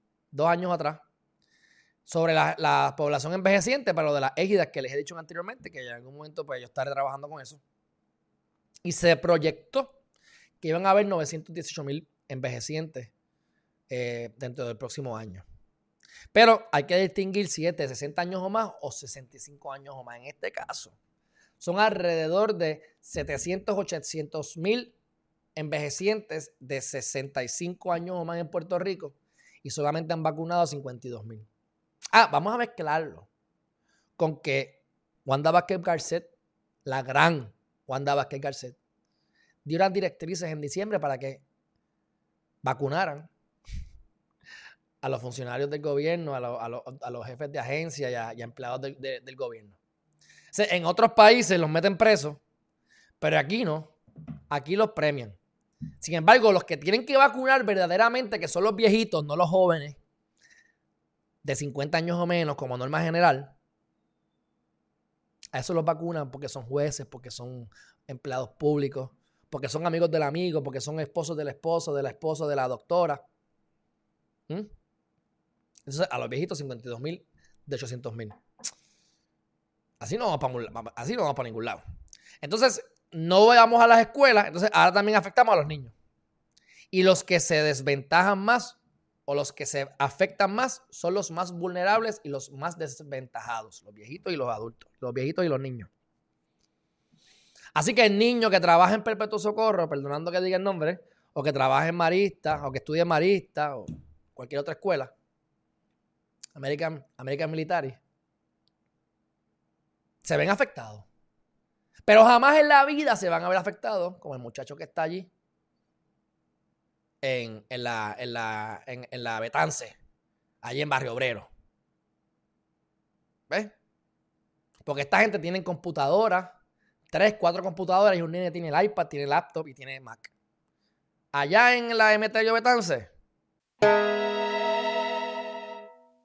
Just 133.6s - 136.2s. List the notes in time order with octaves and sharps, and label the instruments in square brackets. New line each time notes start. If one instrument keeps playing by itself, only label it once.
[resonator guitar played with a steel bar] G#3 [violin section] B3 E5 A#5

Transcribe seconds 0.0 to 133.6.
dos años atrás, sobre la, población envejeciente, pero de las égidas que les he dicho anteriormente, que en algún momento pues yo estaré trabajando con eso. Y se proyectó que iban a haber 918 mil envejecientes eh, dentro del próximo año. Pero hay que distinguir si es de 60 años o más o 65 años o más. En este caso, son alrededor de 700, 800 mil envejecientes de 65 años o más en Puerto Rico y solamente han vacunado a 52 mil. Ah, vamos a mezclarlo con que Wanda Vázquez Garcet, la gran Wanda Vázquez Garcet, dio unas directrices en diciembre para que vacunaran a los funcionarios del gobierno, a, los jefes de agencia y a, empleados del gobierno. en otros países los meten presos, pero aquí no. Aquí los premian. Sin embargo, los que tienen que vacunar verdaderamente, que son los viejitos, no los jóvenes, de 50 años o menos, como norma general, a eso los vacunan porque son jueces, porque son empleados públicos, porque son amigos del amigo, porque son esposos del esposo, de la esposa, de la doctora. Entonces, a los viejitos, 52 mil de 800 mil. Así no vamos para, ningún lado. Entonces, no vayamos a las escuelas, entonces ahora también afectamos a los niños. Y los que se desventajan más o los que se afectan más son los más vulnerables y los más desventajados, los viejitos y los adultos, los viejitos y los niños. Así que el niño que trabaja en Perpetuo Socorro, perdonando que diga el nombre, o que trabaje en Marista, o que estudie Marista, o cualquier otra escuela, American, Military, se ven afectados. Pero jamás en la vida se van a ver afectados como el muchacho que está allí en, la, en, la, en, la Betance, allí en Barrio Obrero. ¿Ves? Porque esta gente tiene computadoras, tres, cuatro computadoras y un niño tiene el iPad, tiene el laptop y tiene Mac. Allá en la MTL Betance,